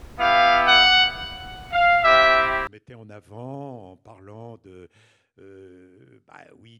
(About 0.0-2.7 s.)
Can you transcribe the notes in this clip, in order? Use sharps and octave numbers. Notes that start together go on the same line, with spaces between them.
B3 E4 G4 F5
F#5
F5
C4 E4 G4 E5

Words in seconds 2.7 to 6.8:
mettais en avant en parlant de, euh, bah oui,